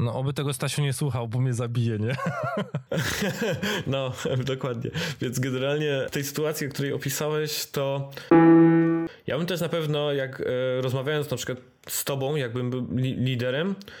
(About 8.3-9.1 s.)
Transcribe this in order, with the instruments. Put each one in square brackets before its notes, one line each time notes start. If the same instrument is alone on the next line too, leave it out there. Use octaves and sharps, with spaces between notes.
[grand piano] E3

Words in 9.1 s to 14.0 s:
ja bym też na pewno, jak e, rozmawiając na przykład z tobą, jakbym był liderem,